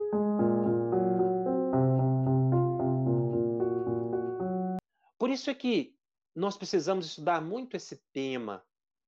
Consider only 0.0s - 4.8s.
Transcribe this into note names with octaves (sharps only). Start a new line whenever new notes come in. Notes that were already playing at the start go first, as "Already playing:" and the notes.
Already playing: G#4
G#3
A#2
A#2
F#3
F#3
C4
C3
C3
C3
F4
C3
A#2
A#2
F#4
A#2
F#4
F#3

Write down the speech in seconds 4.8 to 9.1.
Por isso é que nós precisamos estudar muito esse tema,